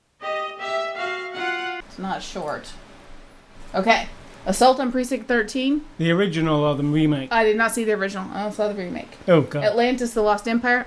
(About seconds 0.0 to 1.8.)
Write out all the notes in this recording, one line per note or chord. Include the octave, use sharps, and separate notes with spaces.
G4 D#5
G4 E5
F#4 F5
F4 F#5